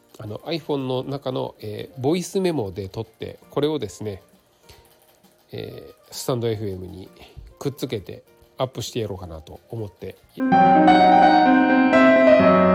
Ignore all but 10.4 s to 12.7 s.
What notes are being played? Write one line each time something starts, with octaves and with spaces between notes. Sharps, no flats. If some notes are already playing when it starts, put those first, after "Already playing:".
Already playing: C4
F#3 G5
D#4
F#5
D#4
G5
D#4 F#5
C4
C4
C4 E5
C4
D#5
F#2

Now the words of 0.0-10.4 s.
あの iPhone の中の、えーボイスメモで撮ってこれをですね、えースタンド FM に くっつけてアップしてやろうかなと思って